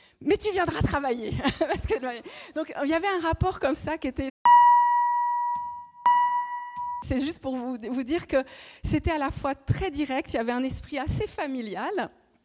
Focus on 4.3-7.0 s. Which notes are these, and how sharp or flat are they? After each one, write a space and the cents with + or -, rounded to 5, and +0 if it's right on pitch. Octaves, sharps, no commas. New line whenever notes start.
B5 -40
B5 -25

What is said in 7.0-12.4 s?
C'est juste pour vous dire que c'était à la fois très direct. Il y avait un esprit assez familial.